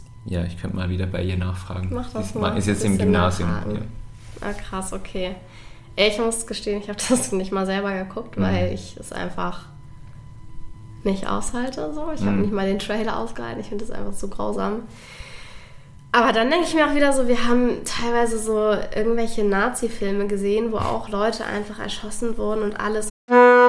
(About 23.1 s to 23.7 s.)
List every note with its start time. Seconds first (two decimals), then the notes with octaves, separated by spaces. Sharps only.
23.30 B3